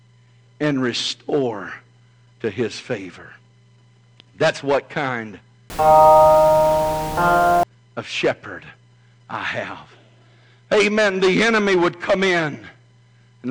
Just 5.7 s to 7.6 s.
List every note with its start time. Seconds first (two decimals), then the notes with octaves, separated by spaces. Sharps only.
5.79 D#3
7.17 F3